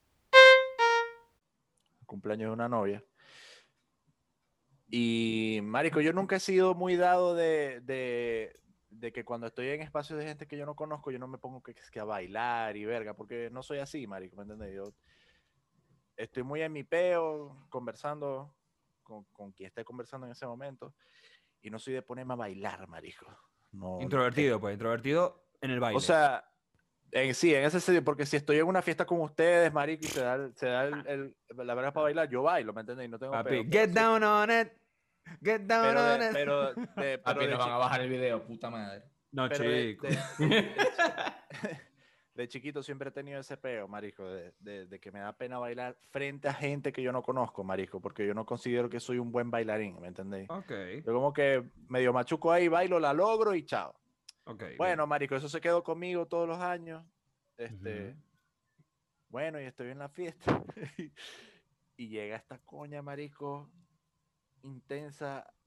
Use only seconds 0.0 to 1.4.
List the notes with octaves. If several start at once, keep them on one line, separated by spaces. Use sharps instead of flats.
C5
A#4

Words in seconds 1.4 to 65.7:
cumpleaños de una novia. Y, Marico, yo nunca he sido muy dado de, de, de que cuando estoy en espacios de gente que yo no conozco, yo no me pongo que, que a bailar y verga, porque no soy así, Marico, ¿me entiendes? Yo estoy muy en mi peo, conversando con, con quien esté conversando en ese momento, y no soy de ponerme a bailar, Marico. No, no Introvertido, pues, introvertido en el baile. o sea, en, sí, en ese sentido, porque si estoy en una fiesta con ustedes, marico, y se da, el- se da el, el- la verdad para bailar, yo bailo, ¿me entiendes? Y no tengo papi, pedo, get sí- down on it. Get down Pero on de, it. pero de- pero Papi, de nos van a bajar el video, puta madre. no, pero de- chico. de- de- de chiquito siempre he tenido ese peo, marico, de, de- de que me da pena bailar frente a gente que yo no conozco, marico, porque yo no considero que soy un buen bailarín, ¿me entendéis? Ok, Yo como que medio machuco ahí, bailo, la logro y chao. Ok. Bueno, marico, eso se quedó conmigo todos los años. Este, bueno, y estoy en la fiesta. y llega esta coña, marico, intensa.